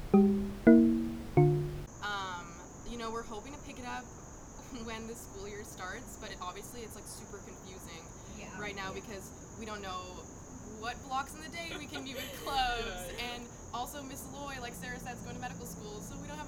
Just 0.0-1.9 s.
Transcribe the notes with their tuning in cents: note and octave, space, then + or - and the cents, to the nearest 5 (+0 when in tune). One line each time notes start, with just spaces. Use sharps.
G#3 -45 G4 -25
A#3 +0 E4 -20
D3 +0 F4 +30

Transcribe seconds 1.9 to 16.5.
um, you know, we're hoping to pick it up when the school year starts, but it, obviously it's like super confusing Yeah. right now because we don't know what blocks in the day we can meet with clubs. And also, Miss Loy, like Sarah said, is going to medical school, so we don't have